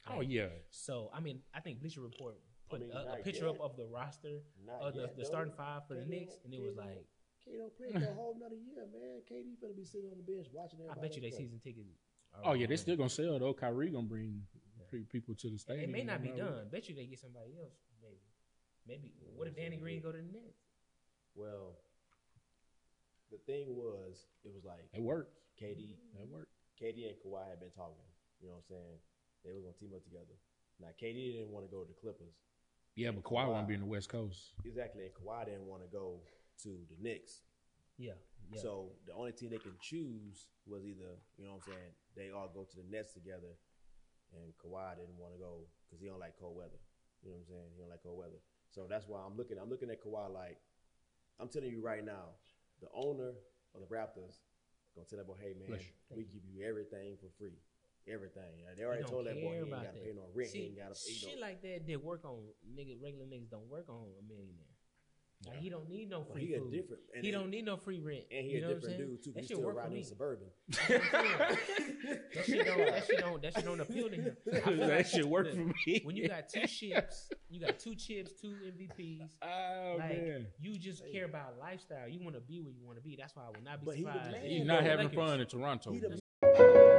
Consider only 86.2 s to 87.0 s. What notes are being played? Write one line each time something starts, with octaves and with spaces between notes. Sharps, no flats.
C#5
B4
C#5